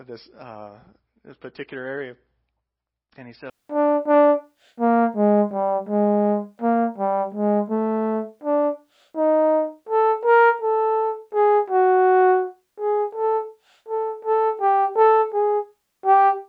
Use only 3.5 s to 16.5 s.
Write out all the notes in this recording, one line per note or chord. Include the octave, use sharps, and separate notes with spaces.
D4
D4
A#3
G#3
G3
G#3
A#3
G3
G#3
A3
D4
D#4
A4
A#4
A4
G#4
F#4
G#4
A4
A4
A4
G4
A4
G#4
G4